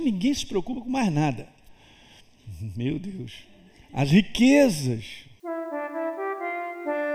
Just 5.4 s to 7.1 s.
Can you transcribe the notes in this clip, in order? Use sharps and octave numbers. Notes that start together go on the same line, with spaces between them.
F4
E4
D4
E4
G4
F4
D4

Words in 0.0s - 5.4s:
ninguém se preocupa com mais nada. Meu Deus. As riquezas.